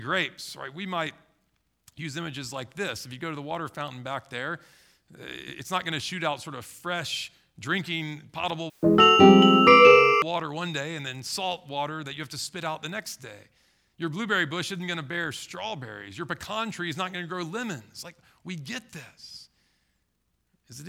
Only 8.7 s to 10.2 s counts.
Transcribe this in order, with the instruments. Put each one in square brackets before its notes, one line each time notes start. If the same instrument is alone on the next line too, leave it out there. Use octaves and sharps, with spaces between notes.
[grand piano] E3 G#3
[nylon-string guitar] F#4 [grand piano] A4 [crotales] E6 F7 F#7
[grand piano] F3 G#3 C4 [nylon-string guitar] G3 G4
[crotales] F#7
[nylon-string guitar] B4 [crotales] D6 C7 D7
[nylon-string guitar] C#3 [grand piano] G#4 A#4 [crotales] E7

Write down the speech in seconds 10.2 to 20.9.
water one day and then salt water that you have to spit out the next day. Your blueberry bush isn't going to bear strawberries. Your pecan tree is not going to grow lemons. Like, we get this. Is it